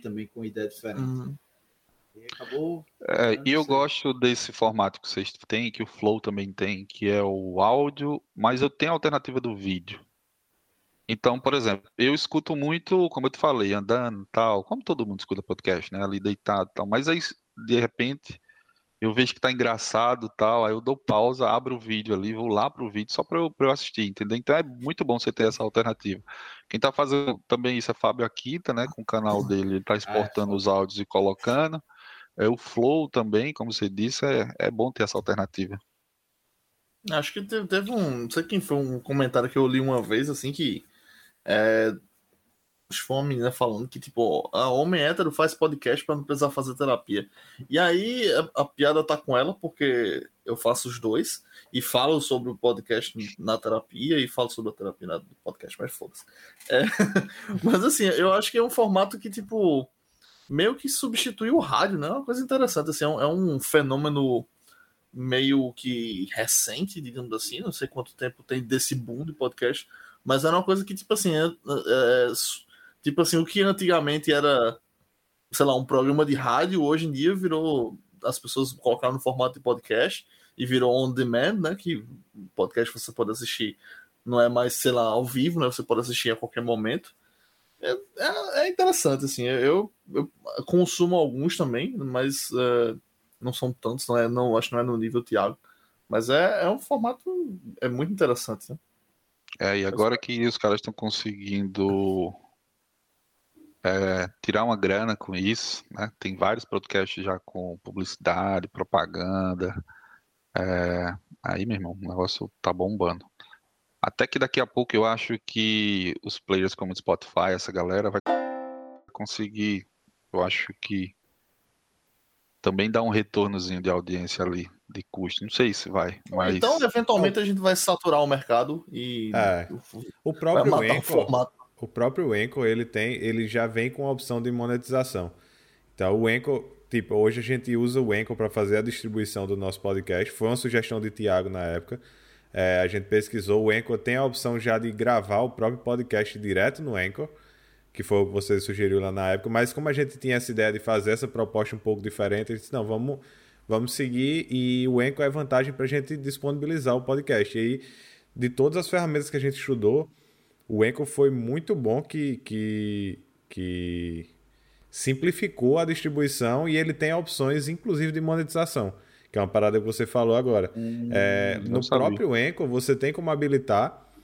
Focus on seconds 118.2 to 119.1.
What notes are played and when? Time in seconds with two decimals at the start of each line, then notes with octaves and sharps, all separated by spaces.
118.26 C4 D4 E4 C5 F5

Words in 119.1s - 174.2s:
conseguir, eu acho que também dar um retornozinho de audiência ali, de custo. Não sei se vai, mas... Então, eventualmente, a gente vai saturar o mercado e... É, o próprio Anchor, o próprio Enco ele tem, ele já vem com a opção de monetização. Então o Enco, tipo, hoje a gente usa o Enco para fazer a distribuição do nosso podcast. Foi uma sugestão de Tiago na época. É, a gente pesquisou, o Enco tem a opção já de gravar o próprio podcast direto no Enco, que foi o que você sugeriu lá na época, mas como a gente tinha essa ideia de fazer essa proposta um pouco diferente, a gente disse, não, vamos, vamos seguir e o Enco é vantagem para a gente disponibilizar o podcast. E aí, de todas as ferramentas que a gente estudou, o Enco foi muito bom que, que, que simplificou a distribuição e ele tem opções, inclusive, de monetização, que é uma parada que você falou agora. Hum, é, no sabia. próprio Enco, você tem como habilitar.